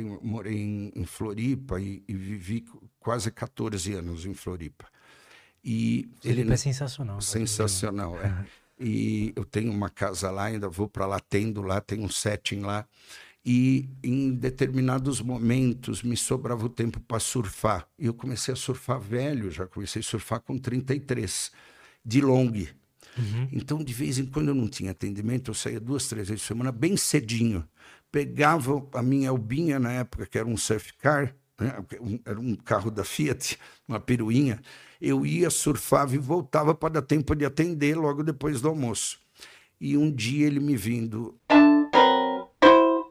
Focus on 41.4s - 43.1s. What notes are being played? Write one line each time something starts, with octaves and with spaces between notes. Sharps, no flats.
D3 D4 E5 A5
F#3 C4 A#4 B4
E4 F#4 C5